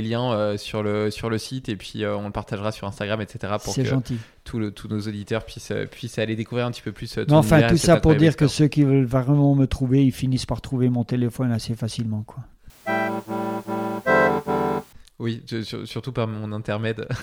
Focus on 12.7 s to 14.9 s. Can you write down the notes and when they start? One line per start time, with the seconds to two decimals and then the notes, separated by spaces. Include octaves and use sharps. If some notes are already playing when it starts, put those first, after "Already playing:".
12.86 A2 G3 E5 G5
13.27 A2 G3
13.66 A2 G3
14.06 E2 D3 G3 C5 E5
14.46 E2 D3 G3